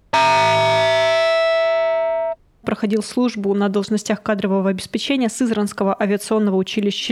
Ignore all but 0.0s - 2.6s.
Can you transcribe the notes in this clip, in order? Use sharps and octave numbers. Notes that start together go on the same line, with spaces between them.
E5 A#5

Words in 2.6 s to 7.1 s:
проходил службу на должностях кадрового обеспечения Сызранского авиационного училища